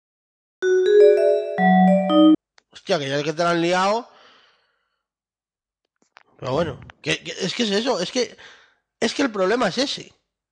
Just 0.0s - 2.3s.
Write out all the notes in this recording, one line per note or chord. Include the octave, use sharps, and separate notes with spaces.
F#4
G#4
D5
E5
F#3
D5
D#4